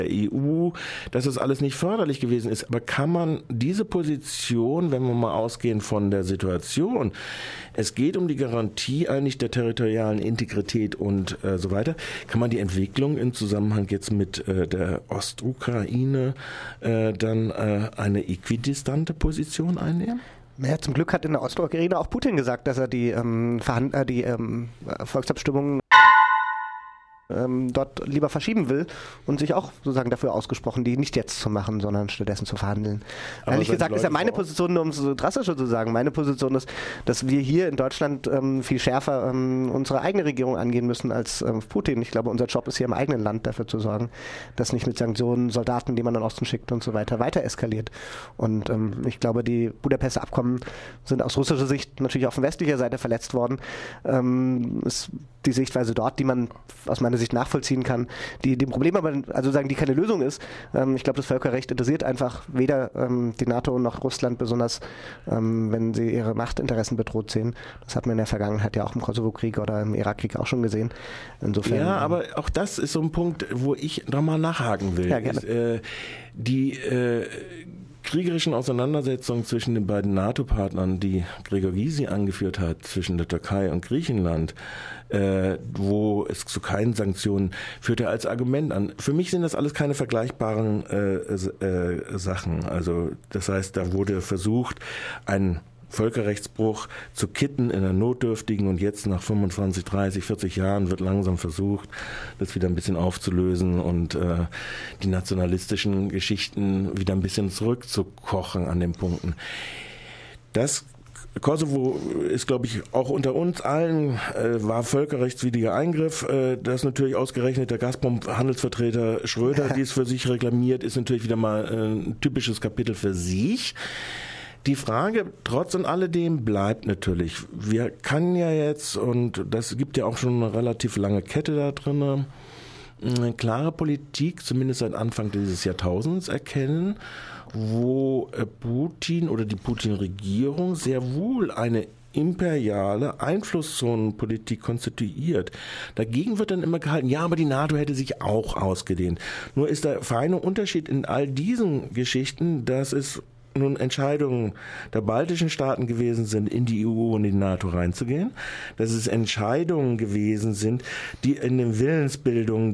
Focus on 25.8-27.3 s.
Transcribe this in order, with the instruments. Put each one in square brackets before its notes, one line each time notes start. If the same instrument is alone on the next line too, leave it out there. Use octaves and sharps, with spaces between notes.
[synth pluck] A5 B5 C6 F#6 A#6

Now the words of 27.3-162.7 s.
ähm, dort lieber verschieben will und sich auch sozusagen dafür ausgesprochen, die nicht jetzt zu machen, sondern stattdessen zu verhandeln. Aber Ehrlich gesagt ist ja meine Position, nur um es so drastischer zu sagen, meine Position ist, dass wir hier in Deutschland ähm, viel schärfer ähm, unsere eigene Regierung angehen müssen als ähm, Putin. Ich glaube, unser Job ist hier im eigenen Land dafür zu sorgen, dass nicht mit Sanktionen Soldaten, die man in den Osten schickt und so weiter, weiter eskaliert. Und ich glaube, die Budapester Abkommen sind aus russischer Sicht natürlich auch von westlicher Seite verletzt worden, ähm, ist die Sichtweise dort, die man aus meiner Sicht nachvollziehen kann, die dem Problem aber, also sagen, die keine Lösung ist. Ähm, ich glaube, das Völkerrecht interessiert einfach weder ähm, die NATO noch Russland besonders, ähm, wenn sie ihre Machtinteressen bedroht sehen. Das hat man in der Vergangenheit ja auch im Kosovo-Krieg oder im Irakkrieg auch schon gesehen. Insofern, ja, aber auch das ist so ein Punkt, wo ich nochmal nachhaken will. Ja, gerne. Ist, äh, die äh, kriegerischen Auseinandersetzungen zwischen den beiden NATO-Partnern, die Gregor Gysi angeführt hat, zwischen der Türkei und Griechenland, äh, wo es zu keinen Sanktionen führt er als Argument an. Für mich sind das alles keine vergleichbaren äh, äh, Sachen. Also das heißt, da wurde versucht, ein Völkerrechtsbruch zu kitten in der Notdürftigen und jetzt nach 25, 30, 40 Jahren wird langsam versucht, das wieder ein bisschen aufzulösen und äh, die nationalistischen Geschichten wieder ein bisschen zurückzukochen an den Punkten. Das Kosovo ist, glaube ich, auch unter uns allen äh, war völkerrechtswidriger Eingriff. Äh, das natürlich ausgerechnet der Gazprom-Handelsvertreter Schröder, dies für sich reklamiert, ist natürlich wieder mal äh, ein typisches Kapitel für sich. Die Frage trotz und alledem bleibt natürlich, wir können ja jetzt, und das gibt ja auch schon eine relativ lange Kette da drin, eine klare Politik, zumindest seit Anfang dieses Jahrtausends, erkennen, wo äh, Putin oder die Putin-Regierung sehr wohl eine imperiale Einflusszonenpolitik konstituiert. Dagegen wird dann immer gehalten, ja, aber die NATO hätte sich auch ausgedehnt. Nur ist der feine Unterschied in all diesen Geschichten, dass es nun Entscheidungen der baltischen Staaten gewesen sind, in die EU und in die NATO reinzugehen, dass es Entscheidungen gewesen sind, die in den Willensbildungen